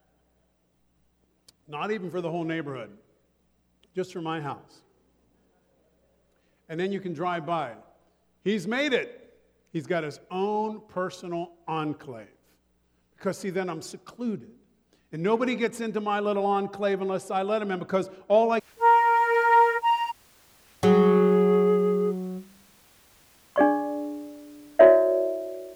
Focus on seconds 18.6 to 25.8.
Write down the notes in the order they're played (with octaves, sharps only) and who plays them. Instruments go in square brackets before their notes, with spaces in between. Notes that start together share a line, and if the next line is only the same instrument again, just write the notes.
[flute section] A#4
A#5
[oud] F#3 [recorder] G#4
[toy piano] D4 G#4 D5 C#6
E4 F#4 A#4 C#5 D5 E5